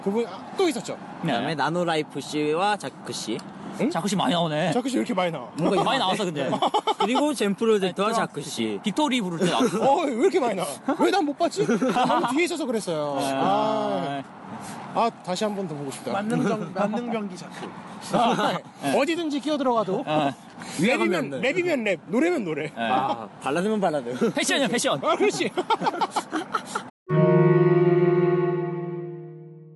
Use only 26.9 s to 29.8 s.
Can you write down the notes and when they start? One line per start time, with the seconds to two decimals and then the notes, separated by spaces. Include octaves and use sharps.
27.09 D#3 F3 F#4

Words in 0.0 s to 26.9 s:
그분 아, 또 있었죠. 그 다음에 네. 나노라이프 씨와 자크 씨. 자키 씨 많이 나오네. 자키 씨왜 이렇게 많이 나와? 뭔가 많이 나왔어 근데. 그리고 잼 프로젝트와 자크 씨. Victory 부를 때 나왔어. 어, 왜 이렇게 많이 나와? 왜 난 못 봤지? 너무 뒤에 있어서 그랬어요. 아, 아 다시 한 번 더 보고 싶다. 만능병, 만능병기 자크. 아, 어디든지 끼어 들어가도 랩이면 랩이면 랩, 노래면 노래. 아, 발라드면 발라드. 패션이야 패션. 아, 그렇지.